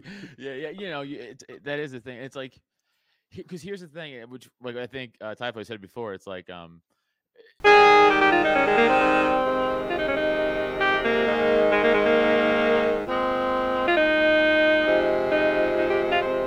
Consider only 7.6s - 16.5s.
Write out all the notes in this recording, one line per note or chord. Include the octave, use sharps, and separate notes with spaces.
G#2 D#3 G3 G#4
G4
G4
F4
D#4
C#4
G#3
A#3
C4
C4
F2 C3 D#3 G#3
F4
D#4
C#4
D#4
G4
A#3
G#2 D#3 G#3
G#3
A#3
G#3
A#3
A#2 G#3 C4
F4
D#4
F2 C3 F3 G#3
D#4
D#4
G4
F4
C5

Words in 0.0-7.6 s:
Yeah. Yeah. You know, you- it's, it, that is the thing. It's like, because here's the thing, which, like, I think uh, Typo said before, it's like, um,